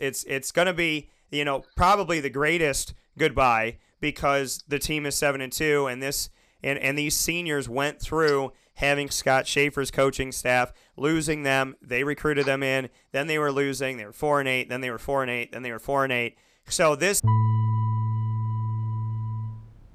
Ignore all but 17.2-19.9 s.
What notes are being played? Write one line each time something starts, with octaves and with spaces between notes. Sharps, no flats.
A2 B5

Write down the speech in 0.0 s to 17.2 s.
it's it's going to be, you know, probably the greatest goodbye because the team is seven and two, and this and, and these seniors went through having Scott Shafer's coaching staff, losing them. They recruited them in. Then they were losing. They were four and eight. Then they were four and eight. Then they were four and eight. So this